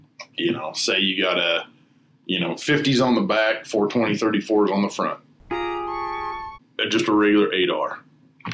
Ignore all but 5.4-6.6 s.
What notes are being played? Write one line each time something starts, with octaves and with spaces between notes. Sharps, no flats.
F4 G4 G#4 A#5
A5 C#6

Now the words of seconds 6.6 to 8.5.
uh, just a regular 8R.